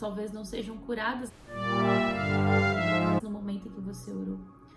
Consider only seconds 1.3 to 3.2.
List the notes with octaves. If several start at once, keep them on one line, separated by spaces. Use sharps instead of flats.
A#2 G3 D5
E5
G2 D3 G3 F5
F5
G#2 F3 E5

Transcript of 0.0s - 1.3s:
talvez não sejam curadas